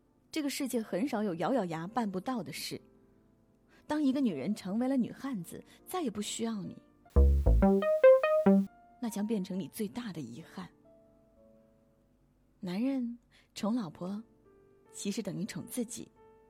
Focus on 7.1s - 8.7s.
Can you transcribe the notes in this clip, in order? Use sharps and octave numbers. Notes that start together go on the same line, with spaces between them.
C#2
A1
G3
D#5
C5
D#5
G3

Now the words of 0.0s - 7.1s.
这个世界很少有咬咬牙办不到的事。当一个女人成为了女汉子，再也不需要你，